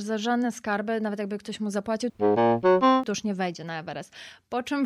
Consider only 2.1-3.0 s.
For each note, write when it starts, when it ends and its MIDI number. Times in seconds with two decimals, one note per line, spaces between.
2.21 2.31 44
2.36 2.54 46
2.64 2.76 54
2.82 2.99 60